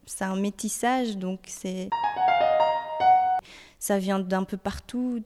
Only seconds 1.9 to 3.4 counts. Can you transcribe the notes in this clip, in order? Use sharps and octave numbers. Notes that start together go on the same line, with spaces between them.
A#5
G#5
F#5
F5
D#5
A#5
F#5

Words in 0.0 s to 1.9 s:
un métissage, donc